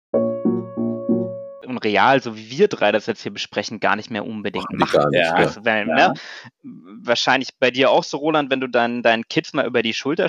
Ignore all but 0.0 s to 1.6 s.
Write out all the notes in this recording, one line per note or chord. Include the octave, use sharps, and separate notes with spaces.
A#1 C#5
A#2 F#3
A#1
A#2 F#3